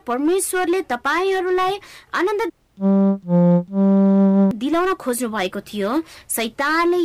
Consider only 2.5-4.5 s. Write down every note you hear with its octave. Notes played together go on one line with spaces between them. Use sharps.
G3
F3
G3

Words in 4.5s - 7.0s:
दिलाउन खोज्नु भएको थियो सैतानले